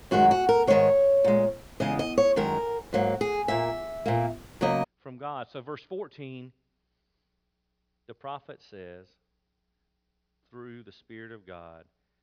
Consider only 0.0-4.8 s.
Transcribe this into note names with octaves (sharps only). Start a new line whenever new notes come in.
F#2 D#3 G#3 F#4
F#4
A#4
G#2 D#3 G#3 C#5
A#2 G#3
E2 C#3 G#3 D#5
D#5
C#5
F#2 D#3 G#3 A#4
G#2 F#3 A#3
G#4
A#2 A#3 E5
A#2 A#3
C#3 F#3 A#3 D#5